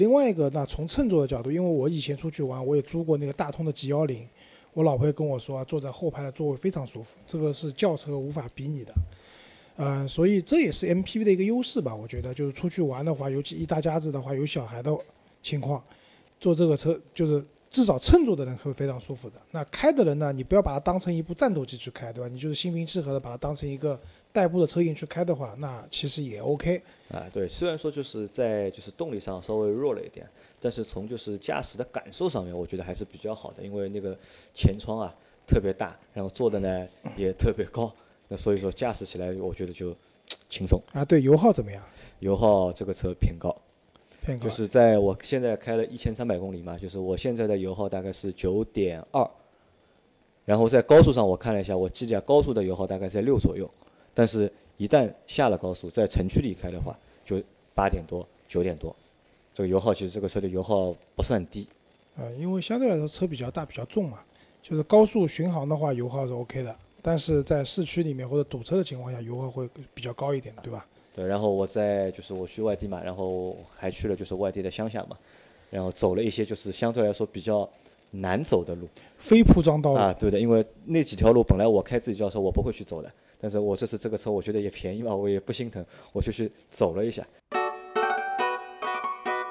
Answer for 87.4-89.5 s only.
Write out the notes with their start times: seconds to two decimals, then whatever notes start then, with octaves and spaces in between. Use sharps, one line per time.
87.52 F#4 A4 D5
87.95 F#4 A4 D5 F#5
88.03 G5
88.10 F#5
88.18 G5
88.39 F#4 B4 D#5
88.82 F#4 B4 D#5 C#6
88.94 D6
89.04 C#6
89.25 F#4 B4 D#5 D6